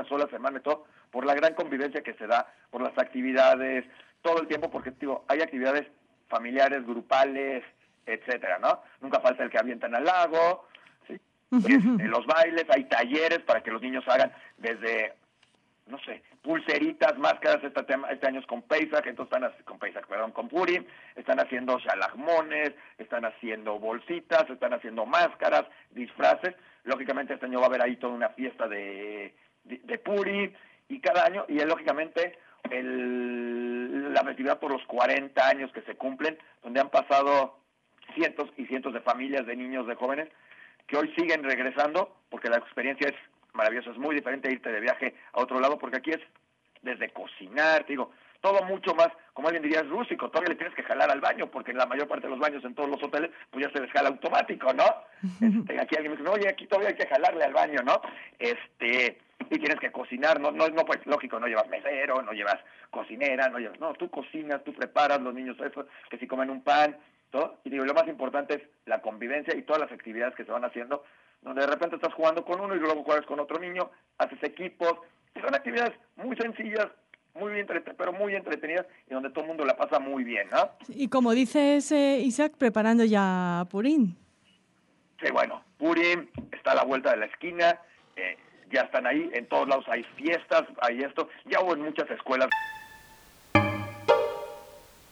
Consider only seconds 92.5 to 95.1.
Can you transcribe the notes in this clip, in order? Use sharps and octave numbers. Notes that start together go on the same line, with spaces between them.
A5 A6
G#2 D#4 D5 G#5 C6 D7
G#4 A#4 C5 D5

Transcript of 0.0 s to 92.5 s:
sola semana y todo, por la gran convivencia que se da, por las actividades, todo el tiempo porque digo, hay actividades familiares, grupales, etcétera, ¿no? Nunca falta el que avientan al lago, ¿sí? en los bailes, hay talleres para que los niños hagan desde no sé, pulseritas, máscaras, este, tema, este año es con Pesach, entonces están con Pesach, perdón, con Purim, están haciendo shalagmones, están haciendo bolsitas, están haciendo máscaras, disfraces, lógicamente este año va a haber ahí toda una fiesta de, de, Purim, y cada año, y lógicamente el, la festividad por los 40 años que se cumplen, donde han pasado cientos y cientos de familias, de niños, de jóvenes, que hoy siguen regresando, porque la experiencia es maravillosa, es muy diferente irte de viaje a otro lado, porque aquí es desde cocinar, te digo, todo mucho más, como alguien diría, es rústico, todavía le tienes que jalar al baño, porque en la mayor parte de los baños en todos los hoteles, pues ya se les jala automático, ¿no? Este, aquí alguien me dice, oye, aquí todavía hay que jalarle al baño, ¿no? Este, y tienes que cocinar, no, no, no pues lógico, no llevas mesero, no llevas cocinera, no llevas, no, tú cocinas, tú preparas, los niños eso, que si comen un pan, todo, y digo, lo más importante es la convivencia y todas las actividades que se van haciendo, donde de repente estás jugando con uno y luego juegas con otro niño, haces equipos, y son actividades muy sencillas, muy bien pero muy entretenidas y donde todo el mundo la pasa muy bien, ¿no? Y como dices, eh, Isaac, preparando ya Purim. Sí, bueno, Purim está a la vuelta de la esquina, eh, ya están ahí, en todos lados hay fiestas, hay esto, ya hubo en muchas escuelas